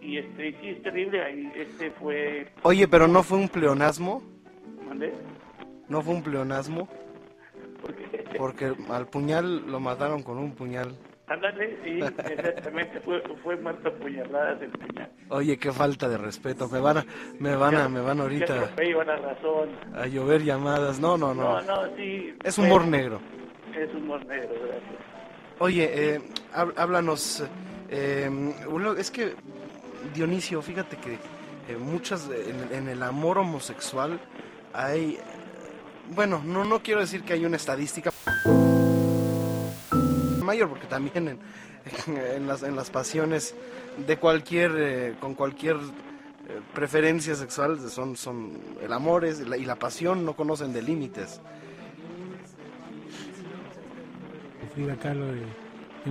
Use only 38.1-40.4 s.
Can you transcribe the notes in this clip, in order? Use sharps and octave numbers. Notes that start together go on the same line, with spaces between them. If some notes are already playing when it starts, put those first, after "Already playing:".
G6
A2 E3 C4
E2 D3 C4 E6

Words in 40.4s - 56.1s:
mayor, porque también en, en las, en las pasiones de cualquier, eh, con cualquier eh, preferencia sexual, son, son, el amor es, la- y la pasión no conocen de límites. Frida Kahlo de, de